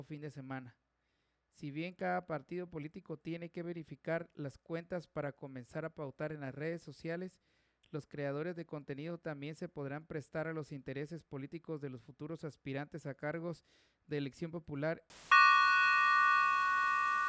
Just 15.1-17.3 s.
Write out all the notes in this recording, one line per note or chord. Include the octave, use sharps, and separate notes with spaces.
C#6 D6 F#6 A#6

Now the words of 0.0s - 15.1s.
fin de semana. Si bien cada partido político tiene que verificar las cuentas para comenzar a pautar en las redes sociales, los creadores de contenido también se podrán prestar a los intereses políticos de los futuros aspirantes a cargos de elección popular